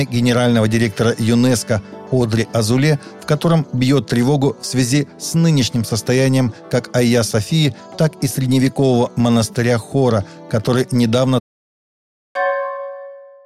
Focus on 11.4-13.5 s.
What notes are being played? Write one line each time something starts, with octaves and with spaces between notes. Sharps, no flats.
C#5 F#5 C6 C#6 G6 A6